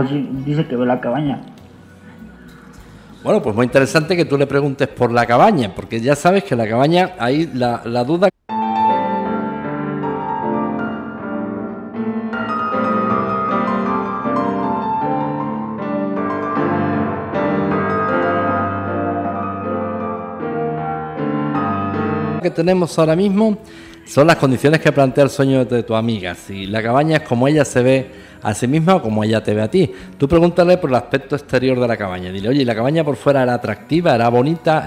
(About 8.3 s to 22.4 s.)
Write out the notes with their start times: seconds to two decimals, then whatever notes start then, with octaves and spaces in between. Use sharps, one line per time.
8.49 A2 A5
8.62 G5
8.76 A5
8.88 G3 C4
9.25 D2
9.64 D3 G3
10.02 F2 A#5
10.20 A5
10.29 A#5
10.41 C3 F3 A3 D4
10.54 D6
10.79 A#1 F6
11.18 A2 G3 D4
11.56 A#1
11.94 A#2 A3
12.33 A#1 F6
12.49 D#6
12.59 F6
12.72 A2 G3 C4
12.84 D#6
13.10 C2 D6
13.29 D#6
13.48 A#2 G3 C4 D6
13.67 C6
13.86 F2 D6
14.06 D6
14.24 C3 G3 A#3 D4 D6
14.36 C6
14.45 A#5
14.63 D2 A5
14.82 A5
14.94 A5
15.01 D3 A3 C4 G5
15.21 A#5
15.40 A2 C6
15.78 G3 D4
16.16 G1 D6
16.30 C6
16.43 D6
16.55 G2 D3 F3 A3
16.93 F1
17.33 F2 D#3 G3 D4
17.71 G1 D#6
17.90 D#6
18.08 G2 F3 C4 F6
18.22 F6
18.28 D#6
18.47 G2 D#6
18.85 F3 A#3 D4
19.24 G2 D#6
19.35 D6
19.43 D#6
19.62 F3 A3 C4
19.81 D6
20.00 F2 D6
20.40 D#3 A#3
20.78 D#2
21.16 D3 A3 C4
21.54 G2 D#6
21.93 D#3 A3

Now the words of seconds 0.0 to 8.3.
dice que ve la cabaña. Bueno, pues muy interesante que tú le preguntes por la cabaña, porque ya sabes que la cabaña, ahí la, la duda